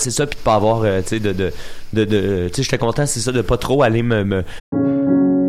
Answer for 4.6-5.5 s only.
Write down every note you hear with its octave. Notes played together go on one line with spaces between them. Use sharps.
C#3 C#4
F#3 C#4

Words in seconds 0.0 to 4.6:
c'est ça, puis de pas avoir, euh, tu sais, de, de, de, de- tu sais, j'étais content, c'est ça, de pas trop aller me, me